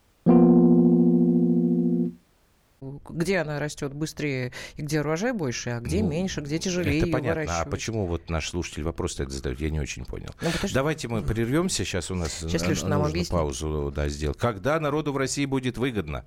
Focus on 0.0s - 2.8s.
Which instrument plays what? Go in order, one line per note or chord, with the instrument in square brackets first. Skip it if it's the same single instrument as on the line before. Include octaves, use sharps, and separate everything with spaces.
[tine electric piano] F3 A#3 B3 F4